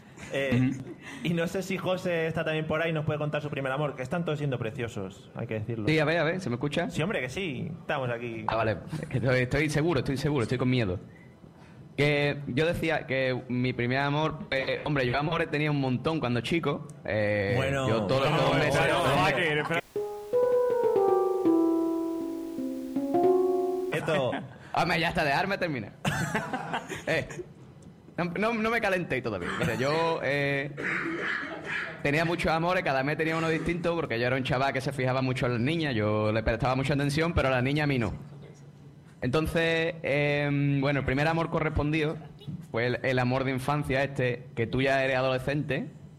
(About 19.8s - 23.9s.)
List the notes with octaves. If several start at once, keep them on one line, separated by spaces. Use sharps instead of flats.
G#4
B4
C5
B4
A#4
A4
G4
F#4
E4
C#4
C4
C#4
F4
F#4